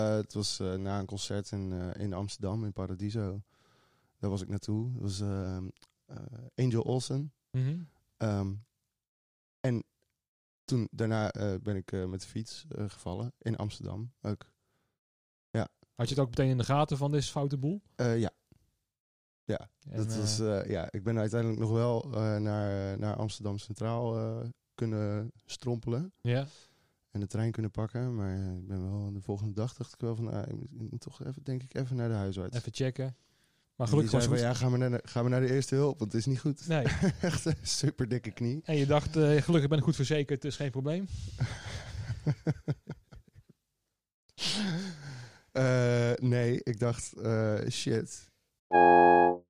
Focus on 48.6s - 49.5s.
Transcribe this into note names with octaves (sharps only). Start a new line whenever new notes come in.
F2 G#5